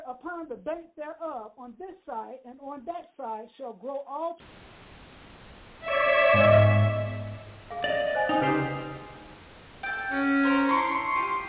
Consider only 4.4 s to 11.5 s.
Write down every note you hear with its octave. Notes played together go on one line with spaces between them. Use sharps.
C#5 D5 E5
G#2 G#3 B3
G#4 F5
D5 D#5
C5 G#5
D#4 G5 G#5 D#6
C#3 G4 B4 C5
A4 G5
C#4 F#4
A#4 C5 A#5
D4 E4 C6 C#6
F4 G4